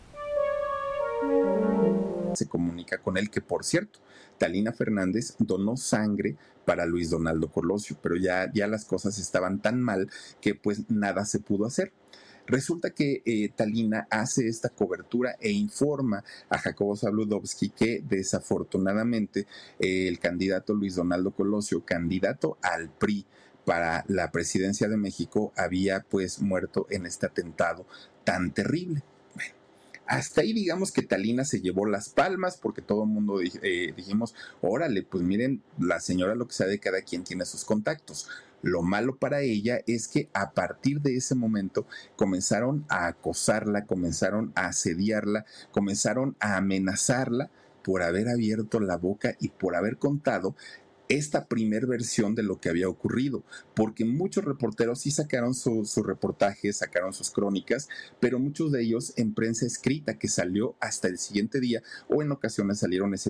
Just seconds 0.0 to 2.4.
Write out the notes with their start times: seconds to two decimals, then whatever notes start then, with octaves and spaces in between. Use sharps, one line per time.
0.13 D5
0.35 C#5
1.00 A#4
1.22 C#4
1.43 G3
1.54 A3
1.65 A3
1.76 G3
1.80 F3
1.86 G3
2.08 F3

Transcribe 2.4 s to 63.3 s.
se comunica con él, que por cierto, Talina Fernández donó sangre para Luis Donaldo Colosio, pero ya, ya las cosas estaban tan mal que pues nada se pudo hacer. Resulta que eh, Talina hace esta cobertura e informa a Jacobo Zabludovsky que desafortunadamente eh, el candidato Luis Donaldo Colosio, candidato al PRI para la presidencia de México, había pues muerto en este atentado tan terrible. Hasta ahí digamos que Talina se llevó las palmas porque todo el mundo eh, dijimos, órale, pues miren, la señora lo que sabe cada quien tiene sus contactos. Lo malo para ella es que a partir de ese momento comenzaron a acosarla, comenzaron a asediarla, comenzaron a amenazarla por haber abierto la boca y por haber contado esta primer versión de lo que había ocurrido, porque muchos reporteros sí sacaron sus reportajes, sacaron sus crónicas, pero muchos de ellos en prensa escrita que salió hasta el siguiente día o en ocasiones salieron ese